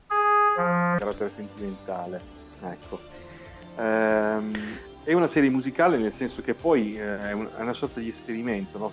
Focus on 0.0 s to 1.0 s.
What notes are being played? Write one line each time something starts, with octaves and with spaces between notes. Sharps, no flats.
G#4
F3